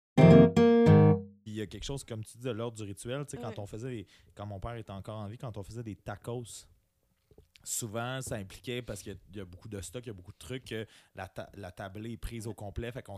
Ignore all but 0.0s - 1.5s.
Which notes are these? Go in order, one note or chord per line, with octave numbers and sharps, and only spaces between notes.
F2 C3 D#3 C4
A#3
A#3
G#2 D#3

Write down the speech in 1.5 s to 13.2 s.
il y a quelque chose, comme tu dis, de l'ordre du rituel. Tu sais, quand Ouais. on faisait, des- quand mon père était encore en vie, quand on faisait des tacos, souvent, ça impliquait, parce qu'il y a- il y, a beaucoup de stock, il y a beaucoup de trucs, que la, ta- la tablée est prise au complet, fait qu'on